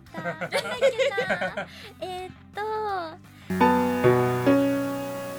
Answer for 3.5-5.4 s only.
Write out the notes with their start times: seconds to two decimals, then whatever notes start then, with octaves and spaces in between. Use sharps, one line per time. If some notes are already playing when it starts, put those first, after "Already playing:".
Already playing: F#2
3.61 B3 A5
4.04 B2
4.46 C#4